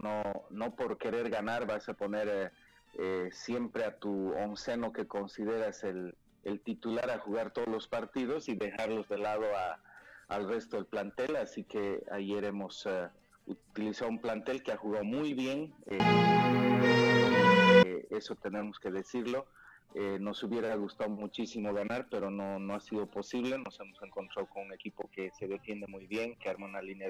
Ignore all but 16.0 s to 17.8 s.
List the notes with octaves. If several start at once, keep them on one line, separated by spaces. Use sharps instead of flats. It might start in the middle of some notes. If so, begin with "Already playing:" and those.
Already playing: A#2 F3 G#3 G#4
B2 G#3
A#4
G#2 F#3 A#3 B4